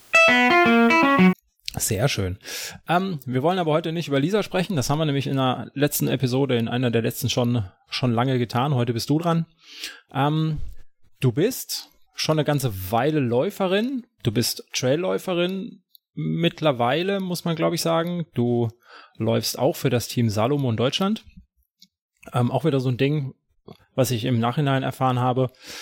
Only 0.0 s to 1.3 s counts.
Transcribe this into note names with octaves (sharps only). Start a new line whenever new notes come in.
E5
B3
F4
A#3
E4
C#4
F#3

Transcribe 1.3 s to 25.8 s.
Sehr schön. Ähm, wir wollen aber heute nicht über Lisa sprechen. Das haben wir nämlich in der letzten Episode, in einer der letzten schon, schon lange getan. Heute bist du dran. Ähm, du bist schon eine ganze Weile Läuferin. Du bist Trailläuferin. Mittlerweile muss man, glaube ich, sagen. Du läufst auch für das Team Salomon Deutschland. Ähm, auch wieder so ein Ding, was ich im Nachhinein erfahren habe.